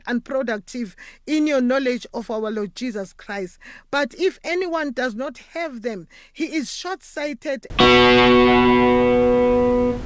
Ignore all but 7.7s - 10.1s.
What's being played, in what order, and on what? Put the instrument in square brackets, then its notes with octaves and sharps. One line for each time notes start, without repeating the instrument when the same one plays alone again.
[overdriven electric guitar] B3 F#4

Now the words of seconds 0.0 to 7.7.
unproductive in your knowledge of our Lord Jesus Christ. But if anyone does not have them, he is short sighted